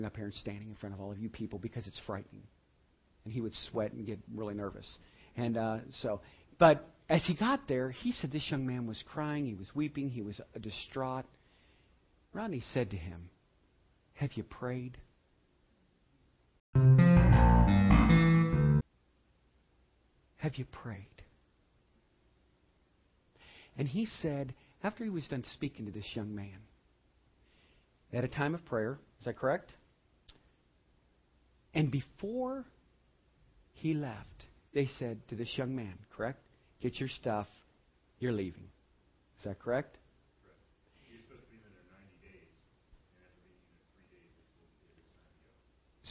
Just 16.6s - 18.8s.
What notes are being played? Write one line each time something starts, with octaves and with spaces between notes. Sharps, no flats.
C3
F3
B1
A#1
G2
A1
E3
D2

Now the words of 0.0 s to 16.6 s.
up here and standing in front of all of you people because it's frightening. And he would sweat and get really nervous. And uh, so, but as he got there, he said this young man was crying, he was weeping, he was distraught. Rodney said to him, Have you prayed?